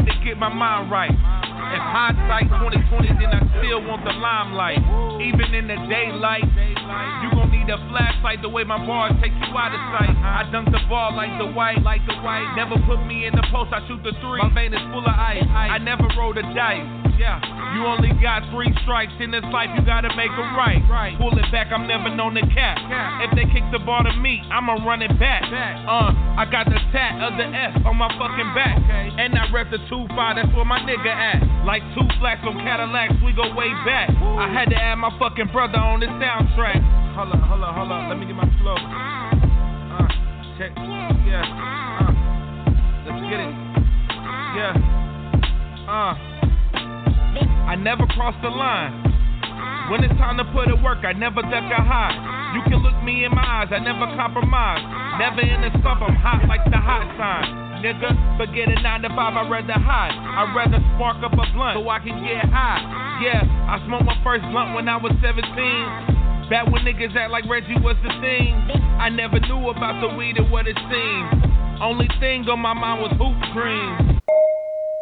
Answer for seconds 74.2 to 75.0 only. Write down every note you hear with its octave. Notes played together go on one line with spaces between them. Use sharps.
D#5